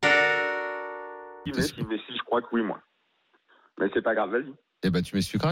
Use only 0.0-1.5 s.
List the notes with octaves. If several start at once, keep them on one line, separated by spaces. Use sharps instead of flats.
D4 F#4 A4 A#4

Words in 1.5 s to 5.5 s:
si, mais si, mais si, je crois que oui, moi. Mais c'est pas grave, vas-y. Eh ben, tu m'expliqueras.